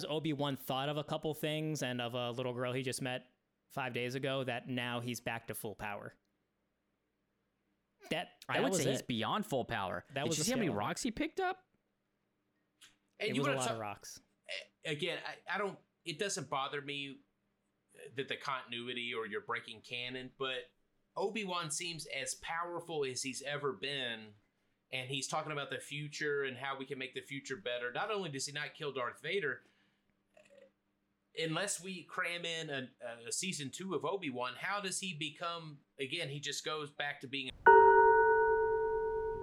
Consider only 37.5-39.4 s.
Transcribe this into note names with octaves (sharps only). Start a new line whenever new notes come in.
G4 A4 A#5 F#6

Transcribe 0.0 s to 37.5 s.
Obi-Wan thought of a couple things and of a little girl he just met 5 days ago that now he's back to full power. That, that I would say he's beyond full power. That Did was you see how many rocks he picked up? And It you was a lot talk- of rocks. again, I, I don't. It doesn't bother me uh, that the continuity or you're breaking canon, but Obi Wan seems as powerful as he's ever been, and he's talking about the future and how we can make the future better. Not only does he not kill Darth Vader, unless we cram in a, a season two of Obi Wan, how does he become? Again, he just goes back to being